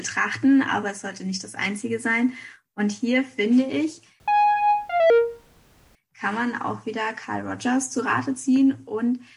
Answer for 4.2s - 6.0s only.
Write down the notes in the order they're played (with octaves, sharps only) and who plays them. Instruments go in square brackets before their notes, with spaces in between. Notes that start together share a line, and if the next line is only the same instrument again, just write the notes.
[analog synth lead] G#5
F5
E5
A#4